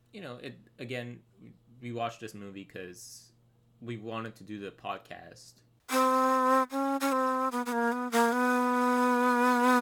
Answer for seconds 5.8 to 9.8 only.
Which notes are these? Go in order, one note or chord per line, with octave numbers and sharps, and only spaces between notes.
C4
C#4
C#4
C4
B3
B3
A#3
B3
A#3
B3